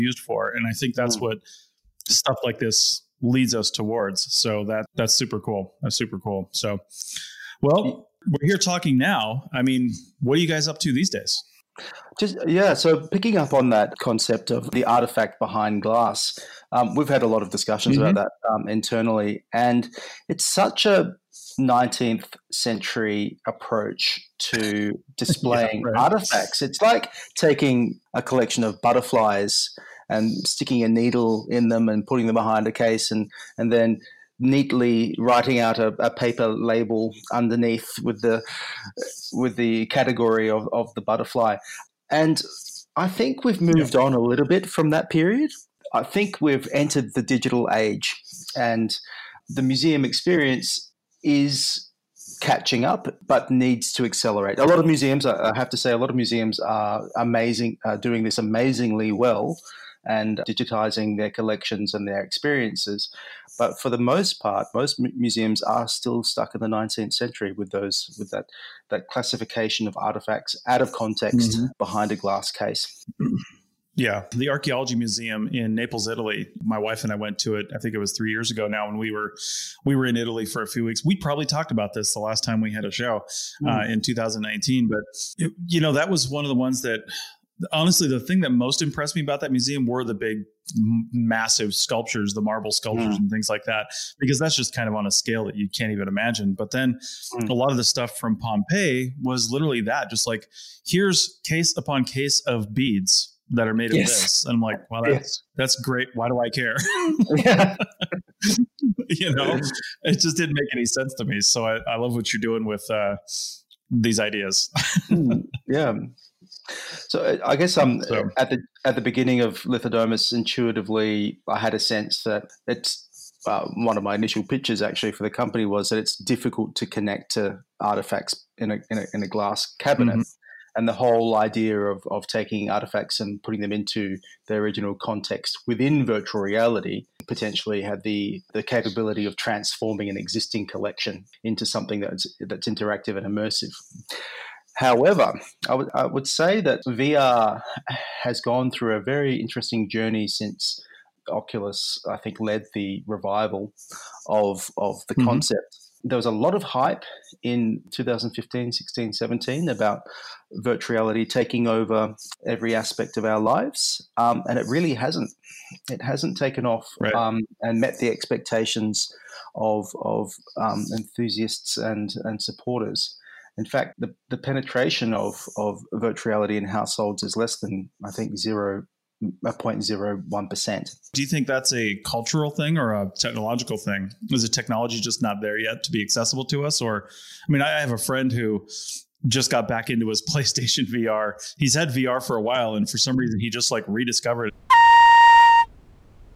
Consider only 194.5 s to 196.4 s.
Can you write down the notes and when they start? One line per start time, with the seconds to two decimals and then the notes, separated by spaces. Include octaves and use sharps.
194.70 C6
194.73 A#5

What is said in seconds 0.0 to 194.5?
used for. And I think that's mm. what stuff like this leads us towards. So that that's super cool. That's super cool. So well, we're here talking now. I mean, what are you guys up to these days? Just yeah, so picking up on that concept of the artifact behind glass, um, we've had a lot of discussions mm-hmm. about that um, internally, and it's such a 19th century approach to displaying yeah, right. artifacts. It's like taking a collection of butterflies and sticking a needle in them and putting them behind a case, and and then neatly writing out a, a, paper label underneath with the with the category of, of the butterfly. And I think we've moved yeah. on a little bit from that period. I think we've entered the digital age and the museum experience is catching up but needs to accelerate. A lot of museums, I have to say, a lot of museums are amazing, uh, doing this amazingly well and digitizing their collections and their experiences. But for the most part, most museums are still stuck in the 19th century with those with that that classification of artifacts out of context mm-hmm. behind a glass case. Yeah, the archaeology museum in Naples, Italy. My wife and I went to it. I think it was three years ago now when we were we were in Italy for a few weeks. We probably talked about this the last time we had a show mm. uh, in 2019, but it, you know that was one of the ones that honestly, the thing that most impressed me about that museum were the big, massive sculptures, the marble sculptures, mm. and things like that, because that's just kind of on a scale that you can't even imagine. But then mm. a lot of the stuff from Pompeii was literally that, just like here's case upon case of beads that are made yes. of this. And I'm like, wow, that's yes. that's great. Why do I care? Yeah. you know, it just didn't make any sense to me. So I, I love what you're doing with uh, these ideas. mm, yeah. So uh, I guess um, so. at the at the beginning of Lithodomos, intuitively, I had a sense that it's uh, one of my initial pitches actually for the company was that it's difficult to connect to artifacts in a in a, in a glass cabinet. Mm-hmm. And the whole idea of, of taking artifacts and putting them into their original context within virtual reality potentially had the, the capability of transforming an existing collection into something that's, that's interactive and immersive. However, I would, would say that VR has gone through a very interesting journey since Oculus, I think, led the revival of, of the mm-hmm. concept. There was a lot of hype in 2015, 16, 17 about virtual reality taking over every aspect of our lives, um, and it really hasn't. It hasn't taken off right. um, and met the expectations of, of um, enthusiasts and, and supporters. In fact, the, the penetration of, of virtual reality in households is less than, I think, zero a 0.01%. Do you think that's a cultural thing or a technological thing? Is the technology just not there yet to be accessible to us? Or, I mean, I have a friend who just got back into his PlayStation VR. He's had VR for a while, and for some reason, he just like rediscovered